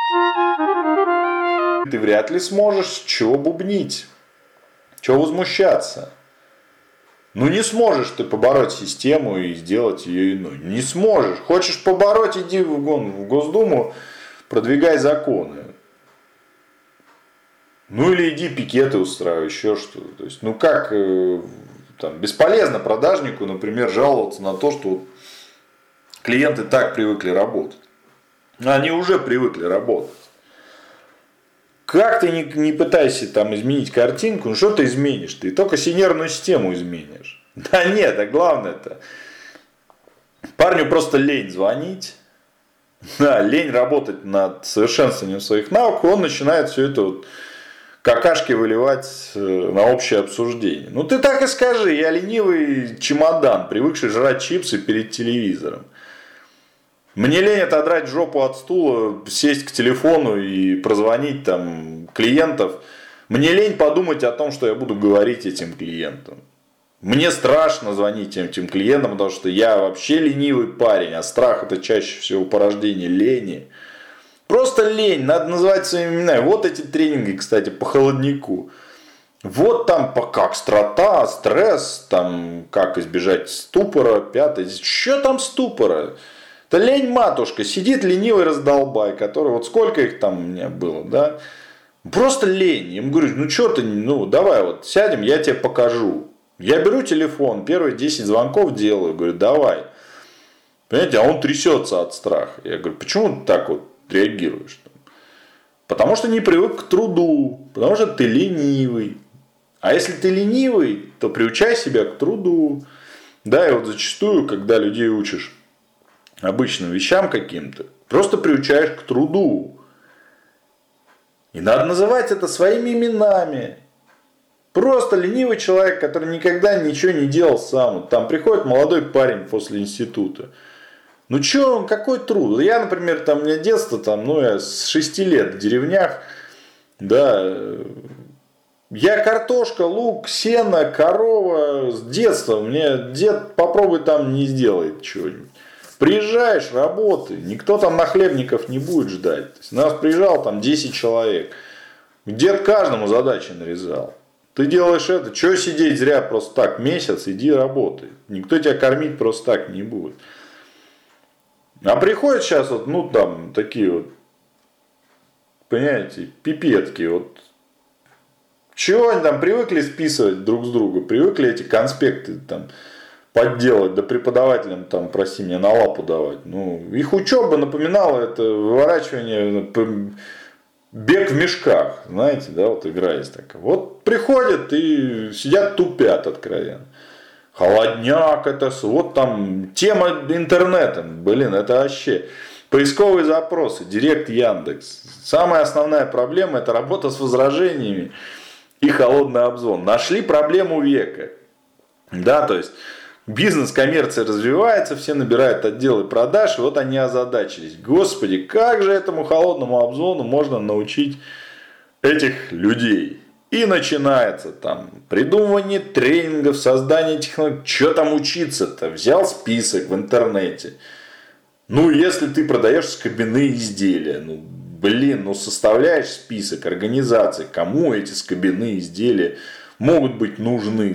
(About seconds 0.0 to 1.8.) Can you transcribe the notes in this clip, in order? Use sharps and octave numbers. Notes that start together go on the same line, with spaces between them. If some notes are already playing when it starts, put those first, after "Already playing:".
Already playing: A#5
F4
F4 G#5
D#4 G#5
G4
F4
D#4 F5
G4
F4 F5
G5
F5
D#5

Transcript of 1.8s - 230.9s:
ты вряд ли сможешь. Чего бубнить? Чего возмущаться? Ну не сможешь ты побороть систему и сделать ее иной. Не сможешь. Хочешь побороть, иди в Госдуму, продвигай законы. Ну или иди пикеты устраивай, еще что-то. То есть, ну как, э, там, бесполезно продажнику, например, жаловаться на то, что клиенты так привыкли работать. Они уже привыкли работать. Как ты не, не пытайся там изменить картинку, ну что ты изменишь? Ты только синерную систему изменишь. Да нет, а главное-то, парню просто лень звонить, да, лень работать над совершенствованием своих навыков, он начинает все это вот какашки выливать э, на общее обсуждение. Ну ты так и скажи, я ленивый чемодан, привыкший жрать чипсы перед телевизором. Мне лень отодрать жопу от стула, сесть к телефону и прозвонить там клиентов. Мне лень подумать о том, что я буду говорить этим клиентам. Мне страшно звонить этим клиентам, потому что я вообще ленивый парень, а страх это чаще всего порождение лени. Просто лень, надо называть своими именами. Вот эти тренинги, кстати, по холоднику. Вот там по как строта, стресс, там как избежать ступора, пятое. Что там ступора? Это лень матушка, сидит ленивый раздолбай, который вот сколько их там у меня было, да? Просто лень. Я ему говорю, ну что ну давай вот сядем, я тебе покажу. Я беру телефон, первые 10 звонков делаю, говорю, давай. Понимаете, а он трясется от страха. Я говорю, почему ты так вот реагируешь. Потому что не привык к труду, потому что ты ленивый. А если ты ленивый, то приучай себя к труду. Да, и вот зачастую, когда людей учишь обычным вещам каким-то, просто приучаешь к труду. И надо называть это своими именами. Просто ленивый человек, который никогда ничего не делал сам. Там приходит молодой парень после института. Ну что, какой труд? Я, например, там, у меня детство, там, ну, я с 6 лет в деревнях, да, я картошка, лук, сено, корова с детства. Мне дед попробуй там не сделает чего-нибудь. Приезжаешь, работай. Никто там нахлебников не будет ждать. у нас приезжал там 10 человек. Дед каждому задачи нарезал. Ты делаешь это, что сидеть зря просто так месяц, иди работай. Никто тебя кормить просто так не будет. А приходят сейчас вот, ну там, такие вот, понимаете, пипетки, вот. Чего они там привыкли списывать друг с друга, привыкли эти конспекты там подделать, да преподавателям там, прости меня, на лапу давать. Ну, их учеба напоминала это выворачивание, бег в мешках, знаете, да, вот игра есть такая. Вот приходят и сидят тупят откровенно. Холодняк, это вот там тема интернета, блин, это вообще. Поисковые запросы, Директ Яндекс. Самая основная проблема это работа с возражениями и холодный обзвон. Нашли проблему века. Да, то есть бизнес, коммерция развивается, все набирают отделы продаж, и вот они озадачились. Господи, как же этому холодному обзвону можно научить этих людей? И начинается там придумывание тренингов, создание технологий. Что там учиться-то? Взял список в интернете. Ну, если ты продаешь скобяные изделия, ну, блин, ну, составляешь список организаций, кому эти скобяные изделия могут быть нужны,